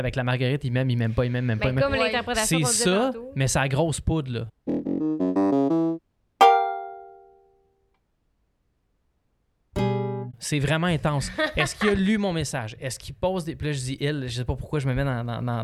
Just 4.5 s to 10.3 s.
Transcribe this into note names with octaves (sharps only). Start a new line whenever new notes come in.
E1
F#1
D#3
F#2
G2
C#3
E3
G4 A#4 F5
B2 G3 G#4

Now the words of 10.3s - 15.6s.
C'est vraiment intense. Est-ce qu'il a lu mon message? Est-ce qu'il pose des. Puis là, je dis il, je sais pas pourquoi je me mets dans, dans- dans-